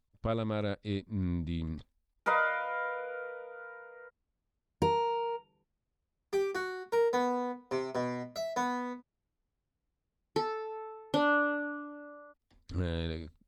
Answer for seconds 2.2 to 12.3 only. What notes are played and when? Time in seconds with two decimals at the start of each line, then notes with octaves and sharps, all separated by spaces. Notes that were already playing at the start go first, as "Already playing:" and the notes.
2.26 A#4 B4 D#5 F5
4.82 A#4
6.33 G4
6.55 F#4
6.92 A#4
7.13 B3
7.71 C3
7.95 B2
8.36 E5
8.56 B3
10.36 A4
11.14 D4